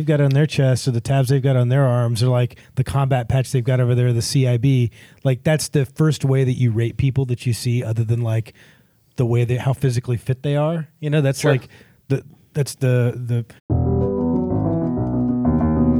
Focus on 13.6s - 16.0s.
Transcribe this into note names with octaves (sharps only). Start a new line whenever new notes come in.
E1
G3
B3
E2
F#3
G#1
E3
B2
B1
B2
B2
D#2
D#2
B2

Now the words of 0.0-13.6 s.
got on their chest or the tabs they've got on their arms or like the combat patch they've got over there, the CIB. Like that's the first way that you rate people that you see, other than like the way they how physically fit they are. You know, that's Sure. like the that's the the